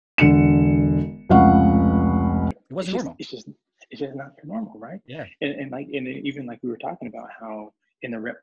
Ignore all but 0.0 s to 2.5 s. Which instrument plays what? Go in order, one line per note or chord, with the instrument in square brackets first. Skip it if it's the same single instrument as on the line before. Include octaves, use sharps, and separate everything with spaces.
[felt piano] E1 D3 C#7 E7
F1 C#2 F5 F#5 C#6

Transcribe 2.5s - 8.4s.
It wasn't it's just, normal. It's just it's just not normal, right? Yeah, and, and like and even like we were talking about how in the rep